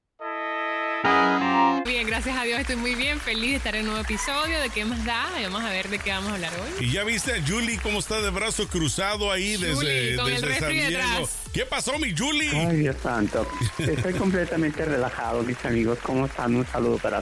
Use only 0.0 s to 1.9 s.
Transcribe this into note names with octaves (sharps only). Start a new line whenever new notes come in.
E4 A4 D#5
C#4 E4 G#4 A#4 B4 D#5 F#5
F4 G4 C5 A#5